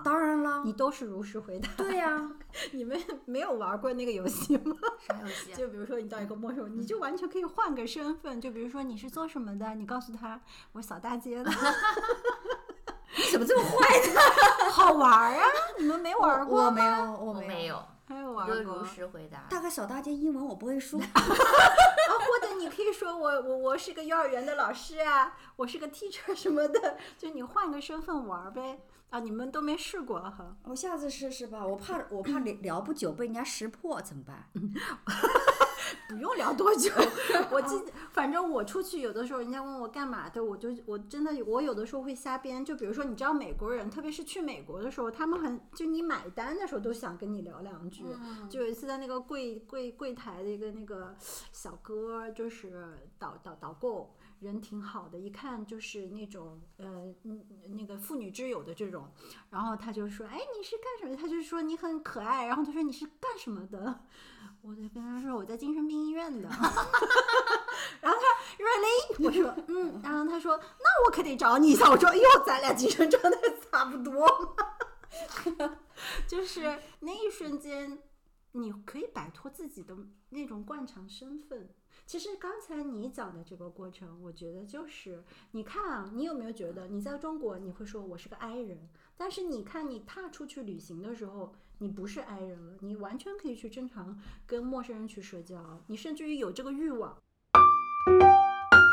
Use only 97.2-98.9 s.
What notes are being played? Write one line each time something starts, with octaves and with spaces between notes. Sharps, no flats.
D6
F#4
G5
F6